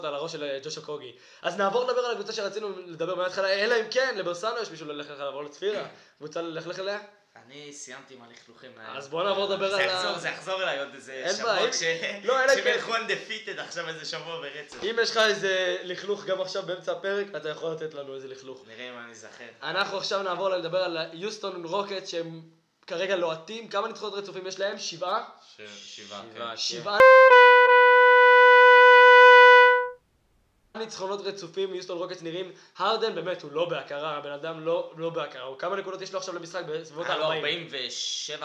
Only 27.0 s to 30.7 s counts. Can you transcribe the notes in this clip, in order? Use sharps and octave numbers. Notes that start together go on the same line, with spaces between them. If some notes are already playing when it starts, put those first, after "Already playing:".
Already playing: C5
B4
B4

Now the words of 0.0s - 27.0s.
על הראש של אה, ג'ושו קוגי. אז נעבור לדבר על הקבוצה שרצינו לדבר מההתחלה, אלא אם כן, לברסנו יש מישהו ללכת עליו, או לצפירה. קבוצה ללכלך אליה? אני סיימתי עם הלכלוכים. אז בוא נעבור לדבר על ה... זה יחזור אליי עוד איזה שבוע, כש... לא, אלא כן- ילכו undefeated עכשיו איזה שבוע ברצף. אם יש לך איזה לכלוך גם עכשיו באמצע הפרק, אתה יכול לתת לנו איזה לכלוך. נראה אם אני אזכר. אנחנו עכשיו נעבור לדבר על יוסטון רוקט שהם כרגע לוהטים, כמה ניצחונות רצופים יש להם? שבעה? שבעה. כן. שבעה